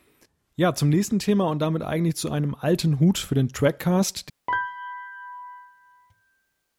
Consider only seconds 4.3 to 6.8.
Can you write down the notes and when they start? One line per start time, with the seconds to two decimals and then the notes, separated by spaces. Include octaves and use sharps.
4.48 B5 G6